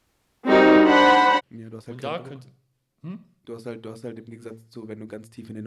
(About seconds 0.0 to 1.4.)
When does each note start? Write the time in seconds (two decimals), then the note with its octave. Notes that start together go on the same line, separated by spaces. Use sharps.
0.49 G3 C4 D#4 F#4 A#4
0.85 D4 C5 F#5 B5